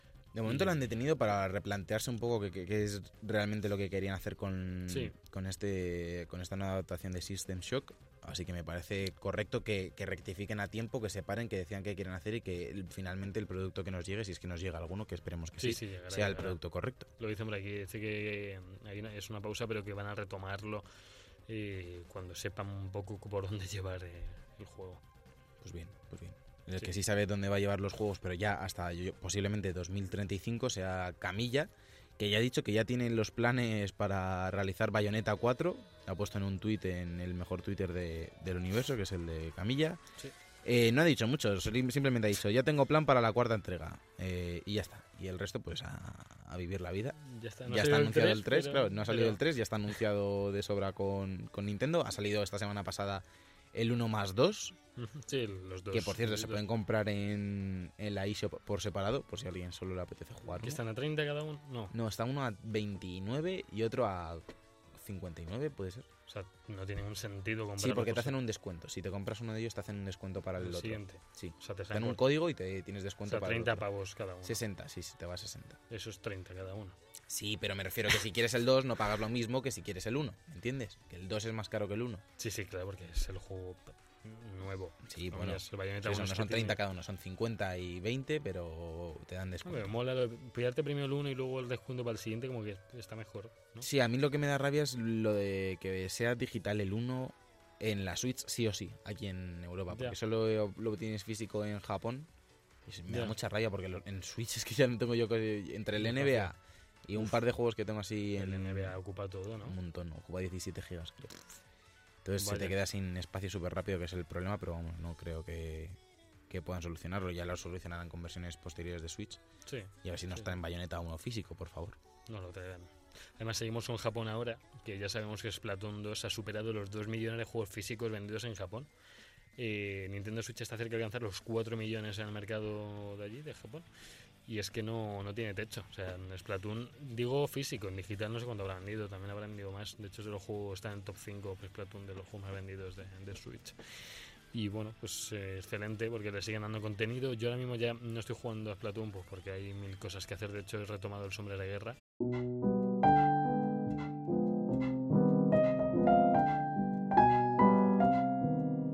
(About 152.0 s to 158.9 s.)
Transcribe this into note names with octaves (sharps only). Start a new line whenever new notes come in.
B2
G3 B3
D3 G5
G#3 B3
D3
F3 G#3 B3
C3
D#3 G3 B3
C3 D#5
D#5
F3 G#3 B3
F5
D3 G5
G3 B3
G5
B2 G#5
G3 B3 B5
C3 F5
D#3 B3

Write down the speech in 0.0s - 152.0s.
De momento lo han detenido para replantearse un poco qué es realmente lo que querían hacer con, Sí. con este con esta nueva adaptación de System Shock. Así que me parece correcto que, que rectifiquen a tiempo, que separen, que decían que quieren hacer y que finalmente el producto que nos llegue, si es que nos llega alguno, que esperemos que sí, Sí, sí, llegará, sea el producto correcto. Lo dicen por aquí, dice que hay una- es una pausa, pero que van a retomarlo eh, cuando sepan un poco por dónde llevar eh, el juego. Pues bien, pues bien. El Sí. que sí sabe dónde va a llevar los juegos, pero ya hasta yo- posiblemente 2035 sea Camilla, que ya ha dicho que ya tienen los planes para realizar Bayonetta 4. Lo ha puesto en un tuit en el mejor Twitter de- del universo, que es el de Camilla. Sí. Eh, no ha dicho mucho, simplemente ha dicho, ya tengo plan para la cuarta entrega. Eh, y ya está. Y el resto, pues a, a vivir la vida. Ya está, no ya está anunciado el 3, tres, pero- claro, no ha salido pero- el 3, ya está anunciado de sobra con, con Nintendo. Ha salido esta semana pasada el 1 más 2, Ujú, Sí, los dos. que por cierto se pueden comprar en, en la eShop por separado, por si a alguien solo le apetece jugar. ¿Que están a 30 cada uno? No. No, está uno a 29 y otro a 59, puede ser. O sea, no tiene ningún sentido comprar. Sí, porque te hacen un descuento. Si te compras uno de ellos, te hacen un descuento para el, el otro. siguiente. Sí. O sea, te Te dan un código y te tienes o descuento sea, para el 30 otro. pavos cada uno. 60, sí, sí, te va a 60. Eso es 30 cada uno. Sí, pero me refiero que si quieres el 2 no pagas lo mismo que si quieres el 1, ¿entiendes? Que el 2 es más caro que el 1. Sí, sí, claro, porque es el juego nuevo. Sí, No, bueno, Eso no son que tiene- 30 cada uno, son 50 y 20, pero te dan descuento. mola lo de pillarte primero el uno y luego el descuento para el siguiente, como que está mejor, ¿no? Sí, a mí lo que me da rabia es lo de que sea digital el 1 en la Switch sí o sí, aquí en Europa, porque Ya. solo lo tienes físico en Japón. Y me da mucha rabia porque lo- en Switch es que ya no tengo yo que- entre el NBA y un par de juegos que tengo así El en NBA ocupa todo, ¿no? un montón, ocupa 17 gigas, creo. Entonces se te queda sin espacio súper rápido, que es el problema, pero vamos, no creo que, que puedan solucionarlo. Ya lo solucionarán con versiones posteriores de Switch. Sí, Y a ver si nos Sí. traen Bayonetta 1 físico, por favor. no lo traerán. Además, seguimos con Japón ahora, que ya sabemos que Splatoon 2 ha superado los 2 millones de juegos físicos vendidos en Japón. Eh, Nintendo Switch está cerca de alcanzar los 4 millones en el mercado de allí, de Japón. Y es que no, no tiene techo. O sea, en Splatoon, digo físico, en digital no sé cuánto habrá vendido, también habrá vendido más. De hecho, es de los juegos, está en el top 5 Splatoon de los juegos más vendidos de, de Switch. Y bueno, pues eh, excelente porque le siguen dando contenido. Yo ahora mismo ya no estoy jugando a Splatoon pues porque hay mil cosas que hacer. De hecho, he retomado el Sombrero de Guerra.